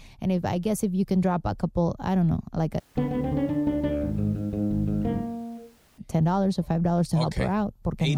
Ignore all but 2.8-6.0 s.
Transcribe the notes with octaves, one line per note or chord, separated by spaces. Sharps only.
D3 B3
D2 B3
C4
D3
C#4
D3 D4
D2 D4
D2 D4
G#1
G#2
G#2
G#2
G#1
G#2
F#1 A#3